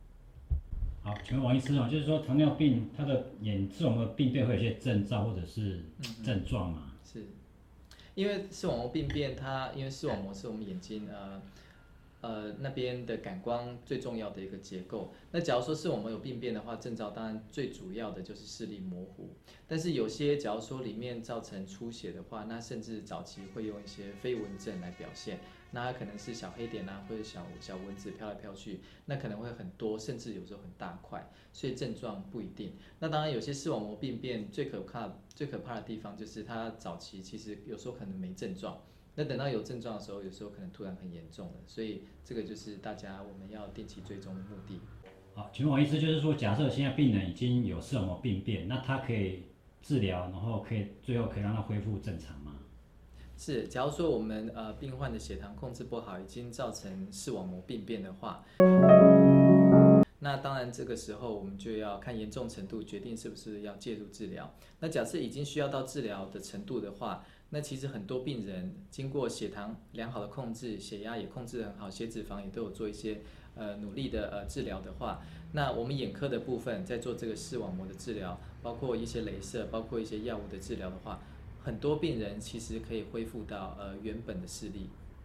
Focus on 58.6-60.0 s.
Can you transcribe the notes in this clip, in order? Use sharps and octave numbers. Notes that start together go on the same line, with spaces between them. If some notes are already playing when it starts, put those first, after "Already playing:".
Already playing: F#3 C#5
C#2
E5
D#5
C#3
C#2
F#3
C#2